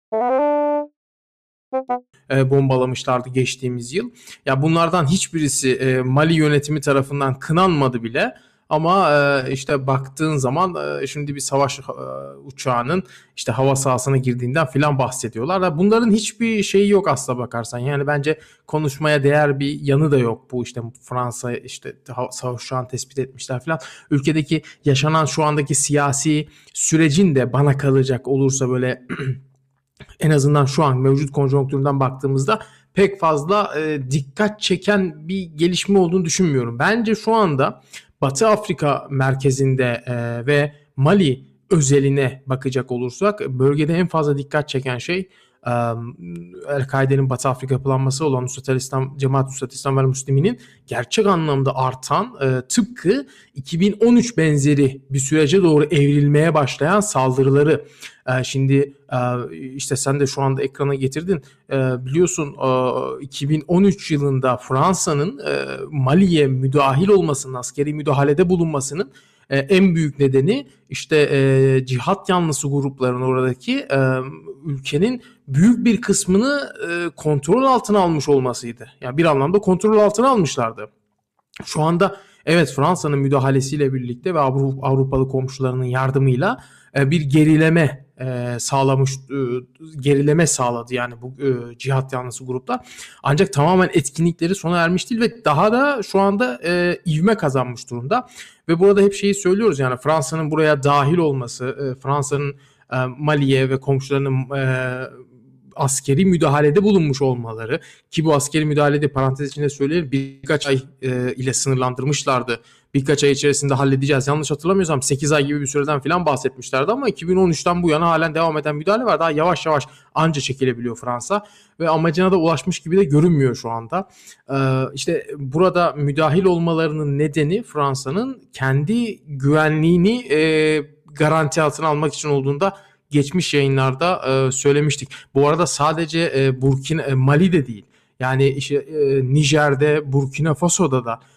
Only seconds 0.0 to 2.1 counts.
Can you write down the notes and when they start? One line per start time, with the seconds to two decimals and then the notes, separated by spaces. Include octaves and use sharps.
0.13 A3
0.21 B3
0.30 C4
0.39 D4
1.73 C4
1.90 B3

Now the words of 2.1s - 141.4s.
e, bombalamışlardı geçtiğimiz yıl. Ya bunlardan hiçbirisi e, Mali yönetimi tarafından kınanmadı bile. Ama e, işte baktığın zaman e, şimdi bir savaş e, uçağının işte hava sahasına girdiğinden filan bahsediyorlar. Bunların hiçbir şeyi yok aslına bakarsan. Yani bence konuşmaya değer bir yanı da yok. Bu işte Fransa işte savaş uçağını tespit etmişler filan. Ülkedeki yaşanan şu andaki siyasi sürecin de bana kalacak olursa böyle en azından şu an mevcut konjonktürden baktığımızda pek fazla e, dikkat çeken bir gelişme olduğunu düşünmüyorum. Bence şu anda Batı Afrika merkezinde e, ve Mali özeline bakacak olursak bölgede en fazla dikkat çeken şey El-Kaide'nin Batı Afrika yapılanması olan Nusret İslam, Cemaat Nusret İslam ve Müslümin'in gerçek anlamda artan e, tıpkı 2013 benzeri bir sürece doğru evrilmeye başlayan saldırıları. E, şimdi e, işte sen de şu anda ekrana getirdin. Biliyorsun e, 2013 yılında Fransa'nın Mali'ye müdahil olmasının, askeri müdahalede bulunmasının e, en büyük nedeni işte e, cihat yanlısı grupların oradaki e, ülkenin büyük bir kısmını e, kontrol altına almış olmasıydı. Yani bir anlamda kontrol altına almışlardı. Şu anda evet Fransa'nın müdahalesiyle birlikte ve Avrupalı komşularının yardımıyla e, bir gerileme e, sağlamış e, gerileme sağladı yani bu e, cihat yanlısı gruplar. Ancak tamamen etkinlikleri sona ermiş değil ve daha da şu anda e, ivme kazanmış durumda. Ve burada hep şeyi söylüyoruz yani Fransa'nın buraya dahil olması, e, Fransa'nın e, Mali'ye ve komşularının e, askeri müdahalede bulunmuş olmaları ki bu askeri müdahalede parantez içinde söyleyelim birkaç ay e, ile sınırlandırmışlardı. Birkaç ay içerisinde halledeceğiz. Yanlış hatırlamıyorsam 8 ay gibi bir süreden falan bahsetmişlerdi ama 2013'ten bu yana halen devam eden müdahale var. Daha yavaş yavaş anca çekilebiliyor Fransa ve amacına da ulaşmış gibi de görünmüyor şu anda. Ee, işte burada müdahil olmalarının nedeni Fransa'nın kendi güvenliğini e, garanti altına almak için olduğunda geçmiş yayınlarda e, söylemiştik. Bu arada sadece e, Burkina e, Mali'de değil. Yani işte e, Nijer'de, Burkina Faso'da da